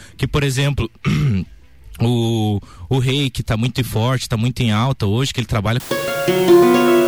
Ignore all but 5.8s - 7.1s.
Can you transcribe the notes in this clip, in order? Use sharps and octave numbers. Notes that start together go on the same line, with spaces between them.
C#5
F5
F#3
F4
B3
C#5
E5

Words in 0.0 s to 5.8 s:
Que, por exemplo, o, o rei que está muito forte, está muito em alta hoje, que ele trabalha